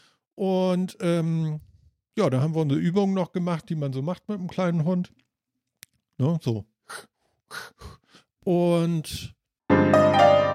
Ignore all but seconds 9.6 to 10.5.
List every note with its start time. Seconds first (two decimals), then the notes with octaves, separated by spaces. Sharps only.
9.70 G2 D3 F3 G#3 C4
9.94 D#5
10.14 G5
10.19 D5 F5